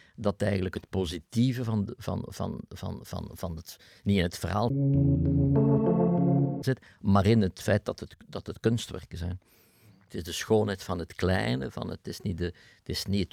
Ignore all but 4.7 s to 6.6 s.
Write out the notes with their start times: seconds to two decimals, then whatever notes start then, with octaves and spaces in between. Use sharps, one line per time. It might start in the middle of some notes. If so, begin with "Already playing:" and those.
Already playing: C#3
4.94 E2
5.26 C#3
5.56 A3
5.86 F3
6.18 C#3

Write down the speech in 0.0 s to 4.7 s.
Dat eigenlijk het positieve van, van, van, van, van, van het, niet in het verhaal